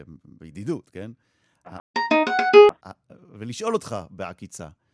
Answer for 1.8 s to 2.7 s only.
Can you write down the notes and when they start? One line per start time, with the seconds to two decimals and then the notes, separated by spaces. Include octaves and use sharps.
1.96 A#5
2.11 D#4
2.27 F#5
2.39 F#5
2.53 G#4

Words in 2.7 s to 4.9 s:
ולשאול אותך בעקיצה,